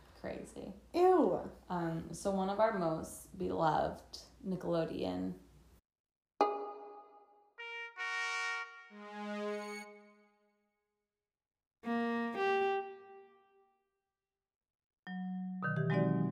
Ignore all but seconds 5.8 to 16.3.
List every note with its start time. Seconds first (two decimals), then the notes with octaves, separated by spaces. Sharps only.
6.41 G#4
7.57 A#4
7.98 F#4 A#4
8.90 G#3
9.44 C#7
11.85 A#3
12.37 G4
15.07 F#3
15.63 B2 D3 D#3
15.76 E3 G4
15.90 F#3 G#3 C4 D#4 F#4 D5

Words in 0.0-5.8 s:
Crazy. Ew. Um, so one of our most beloved Nickelodeon